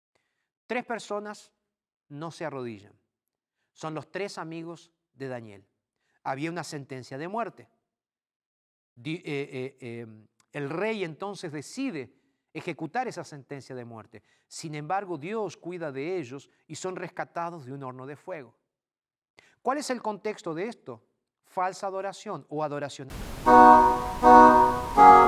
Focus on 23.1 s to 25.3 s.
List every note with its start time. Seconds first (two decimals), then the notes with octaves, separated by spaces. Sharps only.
23.46 B3 D#4 F#4
24.22 B3 D#4 F#4
24.96 F#3 A#3 C#4 G#4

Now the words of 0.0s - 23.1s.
Tres personas no se arrodillan. Son los tres amigos de Daniel. Había una sentencia de muerte. Eh, eh, em, el rey entonces decide ejecutar esa sentencia de muerte. Sin embargo, Dios cuida de ellos y son rescatados de un horno de fuego. ¿Cuál es el contexto de esto? Falsa adoración o adoración